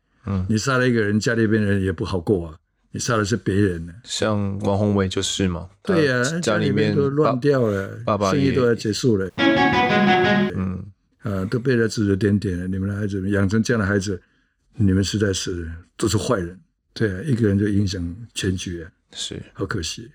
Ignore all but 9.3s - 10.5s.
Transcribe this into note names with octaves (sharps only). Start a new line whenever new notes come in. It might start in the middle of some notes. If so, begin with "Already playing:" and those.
C#4 E4
C#4 F#4
B3 F#4
G#3 F#4
F#3 F#4
G#3